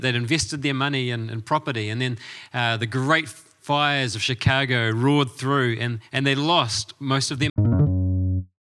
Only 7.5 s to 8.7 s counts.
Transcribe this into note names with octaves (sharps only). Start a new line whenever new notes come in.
G#2
A#2
F#2
D3
F#2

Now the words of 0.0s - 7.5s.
They'd invested their money in, in property, and then uh, the great fires of Chicago roared through, and and they lost most of their